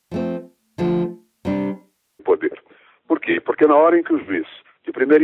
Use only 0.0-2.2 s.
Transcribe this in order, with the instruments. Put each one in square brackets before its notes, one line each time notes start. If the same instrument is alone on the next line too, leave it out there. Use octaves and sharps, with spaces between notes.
[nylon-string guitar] F3 A3 C4
D3 F3 A3
C3 G3 D4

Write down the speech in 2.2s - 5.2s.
poder. Por quê? Porque na hora em que o juiz de primeira